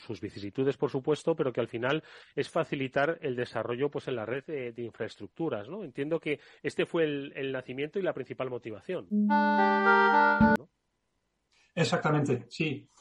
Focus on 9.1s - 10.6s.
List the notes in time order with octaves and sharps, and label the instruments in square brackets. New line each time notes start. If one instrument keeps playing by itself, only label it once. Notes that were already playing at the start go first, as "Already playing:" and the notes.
Already playing: [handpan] G#3
[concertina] D4
G4
A#4
D4
[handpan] A3 [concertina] D4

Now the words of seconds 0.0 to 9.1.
sus vicisitudes, por supuesto, pero que al final es facilitar el desarrollo pues, en la red de, infraestructuras. ¿no? Entiendo que este fue el, el nacimiento y la principal motivación.